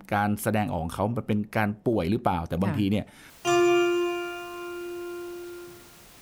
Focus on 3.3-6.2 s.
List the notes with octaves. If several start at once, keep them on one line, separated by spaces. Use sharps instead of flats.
F4 D6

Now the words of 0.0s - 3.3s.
การแสดงออกของเขามันเป็นการป่วยหรือเปล่า แต่บางค่ะทีเนี่ย